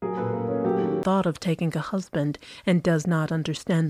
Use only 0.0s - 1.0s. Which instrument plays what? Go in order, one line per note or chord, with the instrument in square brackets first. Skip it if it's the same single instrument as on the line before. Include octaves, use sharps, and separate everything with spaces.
[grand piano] F#3 [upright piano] G#4 A#4
[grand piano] A#2 [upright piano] A4 B4
[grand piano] A#3
C#4
[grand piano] F#3 [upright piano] G4 A4
[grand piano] D#3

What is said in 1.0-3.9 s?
thought of taking a husband and does not understand